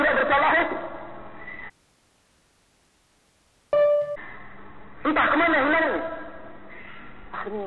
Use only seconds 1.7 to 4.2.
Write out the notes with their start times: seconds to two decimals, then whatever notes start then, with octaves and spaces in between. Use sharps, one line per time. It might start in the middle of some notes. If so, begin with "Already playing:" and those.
3.73 D5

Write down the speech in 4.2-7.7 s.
Entah kemana hilang. Akhirnya